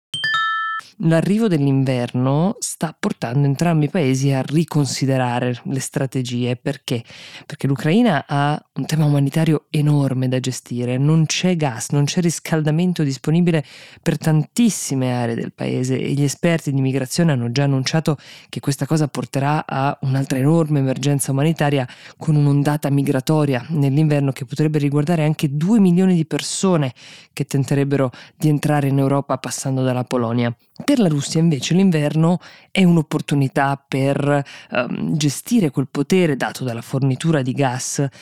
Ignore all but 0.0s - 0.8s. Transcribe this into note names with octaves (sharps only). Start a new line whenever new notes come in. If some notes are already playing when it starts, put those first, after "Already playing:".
G7
A6
E6